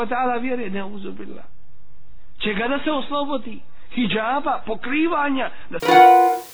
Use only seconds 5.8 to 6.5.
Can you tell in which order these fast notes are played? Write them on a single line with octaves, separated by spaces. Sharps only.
A#4 B4 F4 F#5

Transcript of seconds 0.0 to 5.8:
wa ta'ala vjere ne uzubila čega da se oslobodi? Hijaba, pokrivanja da